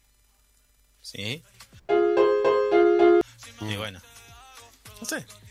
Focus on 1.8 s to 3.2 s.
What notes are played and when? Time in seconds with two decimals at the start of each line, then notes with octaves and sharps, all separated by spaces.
1.89 F4 G#4
2.17 G#4 C5
2.45 G#4 C5
2.71 F4 G#4
2.99 F4 G#4